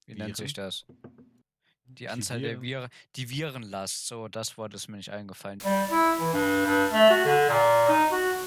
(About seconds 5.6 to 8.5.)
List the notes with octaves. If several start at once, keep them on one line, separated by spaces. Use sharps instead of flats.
G3
E4
E3
G2
G2
A3
F#4
D3
A#2
D#4
F#4